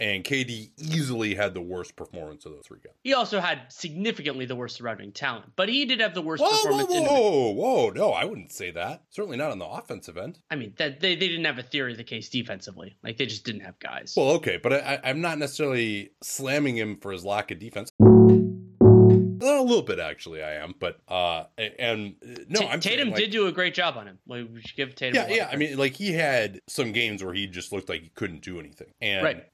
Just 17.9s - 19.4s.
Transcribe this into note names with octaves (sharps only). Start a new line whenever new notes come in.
A2 F#3 A3 F#4
A2 F#3 A3 F#4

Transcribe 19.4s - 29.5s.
A little bit, actually, I am. But uh, and uh, no, Ta- I'm saying, Tatum like- did do a great job on him. Like, we should give Tatum. Yeah, yeah. I mean, like he had some games where he just looked like he couldn't do anything, and Right.